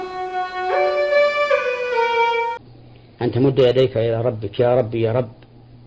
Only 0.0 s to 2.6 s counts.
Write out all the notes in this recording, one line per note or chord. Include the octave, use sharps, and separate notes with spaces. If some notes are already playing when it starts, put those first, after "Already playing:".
Already playing: F#4
F#4
D5
D5
B4
A#4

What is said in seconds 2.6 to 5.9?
أن تمد يديك إلى ربك يا ربي يا رب.